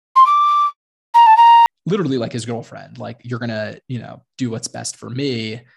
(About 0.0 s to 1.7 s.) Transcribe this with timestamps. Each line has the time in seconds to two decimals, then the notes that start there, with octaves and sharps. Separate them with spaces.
0.15 C6
0.26 D6
1.14 A#5
1.26 A5
1.36 A#5